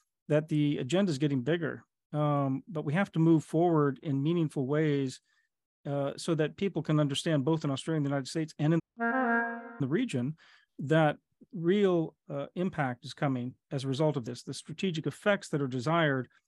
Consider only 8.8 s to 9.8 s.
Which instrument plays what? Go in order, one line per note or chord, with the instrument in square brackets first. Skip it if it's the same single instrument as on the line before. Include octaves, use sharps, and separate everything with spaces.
[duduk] A#3
C4
A#3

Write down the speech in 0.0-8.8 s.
that the agenda is getting bigger. Um, but we have to move forward in meaningful ways uh, so that people can understand both in Australia and the United States and in